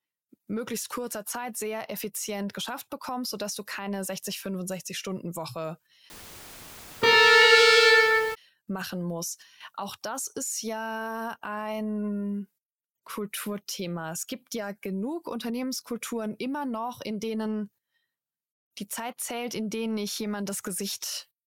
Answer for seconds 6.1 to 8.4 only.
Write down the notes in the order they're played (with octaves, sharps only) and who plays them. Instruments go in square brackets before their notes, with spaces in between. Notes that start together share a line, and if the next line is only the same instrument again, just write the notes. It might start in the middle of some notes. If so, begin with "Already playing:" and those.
[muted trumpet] A4 [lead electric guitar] A#4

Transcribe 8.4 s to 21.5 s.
machen muss. Auch das ist ja ein Kulturthema. Es gibt ja genug Unternehmenskulturen immer noch, in denen die Zeit zählt, in denen ich jemand das Gesicht